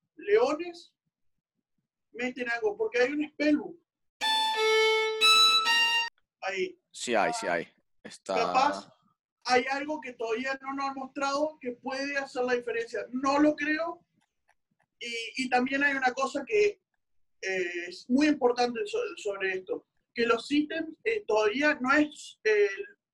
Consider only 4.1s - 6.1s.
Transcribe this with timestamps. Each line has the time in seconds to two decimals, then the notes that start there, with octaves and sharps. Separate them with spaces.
4.21 A5
4.56 A4
5.21 E6
5.65 A#5